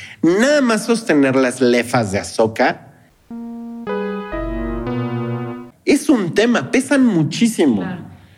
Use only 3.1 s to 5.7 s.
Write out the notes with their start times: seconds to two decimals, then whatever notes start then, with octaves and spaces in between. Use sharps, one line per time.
3.30 A#3
3.87 G3 G#4 B4
4.32 F#1 A#2 E4 D#5
4.87 B2 B3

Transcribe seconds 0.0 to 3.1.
nada más sostener las lefas de Ahsoka